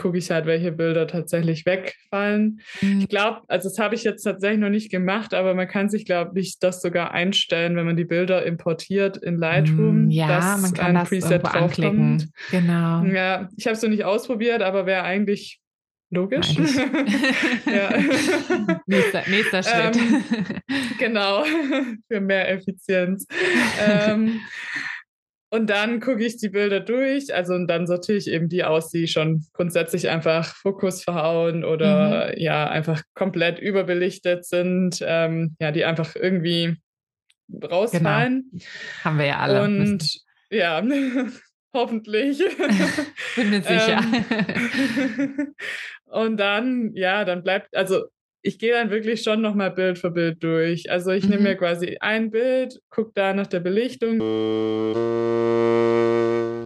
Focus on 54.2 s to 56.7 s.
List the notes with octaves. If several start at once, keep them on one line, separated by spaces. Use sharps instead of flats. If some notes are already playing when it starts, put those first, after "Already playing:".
Already playing: A2
A#2